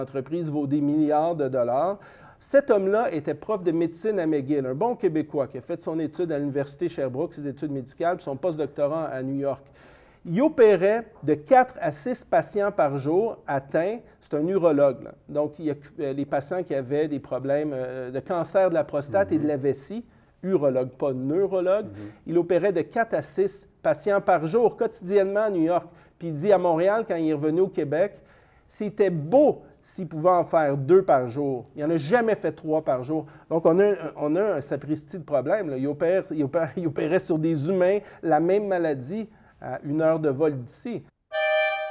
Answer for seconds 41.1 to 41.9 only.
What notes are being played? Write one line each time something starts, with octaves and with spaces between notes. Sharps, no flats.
D5 D#5 G5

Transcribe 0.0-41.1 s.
entreprise vaut des milliards de dollars. Cet homme-là était prof de médecine à McGill, un bon Québécois qui a fait son étude à l'Université Sherbrooke, ses études médicales, puis son postdoctorat à New York. Il opérait de 4 à 6 patients par jour atteints. C'est un urologue. là. Donc, il y a euh, les patients qui avaient des problèmes euh, de cancer de la prostate et de la vessie. Urologue, pas neurologue. Il opérait de 4 à 6 patients par jour, quotidiennement à New York. Puis il dit à Montréal, quand il est revenu au Québec, c'était beau s'il pouvait en faire deux par jour. Il n'en a jamais fait trois par jour. Donc, on a un, on a un sapristi de problème. là. Il, opère- il opère- il opérait sur des humains la même maladie à une heure de vol d'ici.